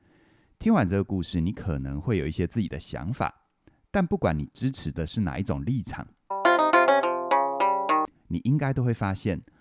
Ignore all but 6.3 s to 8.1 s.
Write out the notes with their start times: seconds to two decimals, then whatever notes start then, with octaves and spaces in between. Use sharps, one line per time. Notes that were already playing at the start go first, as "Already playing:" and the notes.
Already playing: G3
6.45 C3 F4
6.59 D#4
6.73 C3 F4
6.88 C#4
7.03 F3
7.31 C#3
7.60 G3
7.89 D#3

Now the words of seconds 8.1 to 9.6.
你应该都会发现，